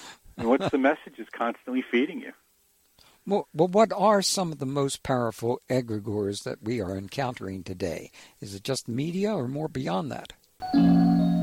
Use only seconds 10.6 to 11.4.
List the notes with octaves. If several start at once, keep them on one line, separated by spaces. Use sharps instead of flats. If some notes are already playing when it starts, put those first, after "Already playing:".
F#5
F3 A#3 C#4 F5
F#5
F#5
F5
D#5